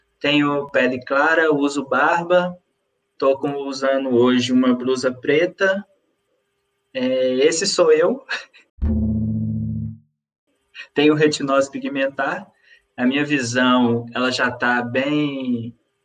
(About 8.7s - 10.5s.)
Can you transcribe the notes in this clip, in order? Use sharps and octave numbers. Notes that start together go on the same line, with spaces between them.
D#2 A2